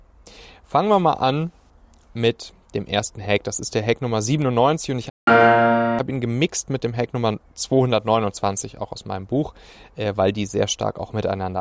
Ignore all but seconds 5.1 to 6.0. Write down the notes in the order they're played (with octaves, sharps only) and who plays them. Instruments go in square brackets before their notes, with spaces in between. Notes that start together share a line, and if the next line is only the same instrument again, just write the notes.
[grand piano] A#2 A#3 F6